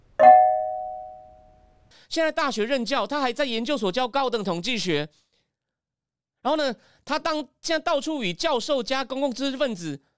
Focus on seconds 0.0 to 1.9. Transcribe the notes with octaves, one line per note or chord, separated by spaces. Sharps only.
D#5 F#5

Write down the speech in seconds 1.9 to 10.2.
现在大学任教，他还在研究所教高等统计学。然后呢，他当现在到处与教授加公共知识分子